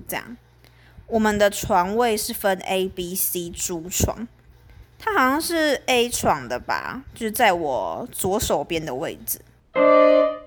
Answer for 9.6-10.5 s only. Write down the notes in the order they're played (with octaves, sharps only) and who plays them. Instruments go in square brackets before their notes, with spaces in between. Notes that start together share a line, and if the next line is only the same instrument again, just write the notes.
[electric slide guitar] D4 C5 [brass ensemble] D5 D#5